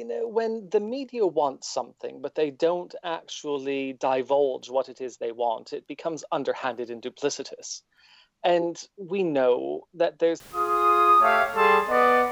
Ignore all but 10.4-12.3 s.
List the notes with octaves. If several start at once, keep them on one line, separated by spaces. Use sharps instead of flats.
F4 G#4 D#6
A3 G4 C#5 E5 F5
G3 G#4 A4 A5 C6
B3 D5 D#5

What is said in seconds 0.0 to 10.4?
know, when the media wants something, but they don't actually divulge what it is they want, it becomes underhanded and duplicitous. And we know that there's